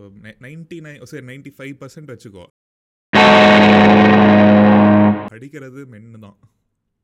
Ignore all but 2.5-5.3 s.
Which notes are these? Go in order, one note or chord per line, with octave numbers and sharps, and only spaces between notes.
G#2 D#4 F#4 A4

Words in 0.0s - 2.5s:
நைன்டி நைன் சரி நைன்டி ஃபைவ் பர்சன்ட் வச்சுக்கோ.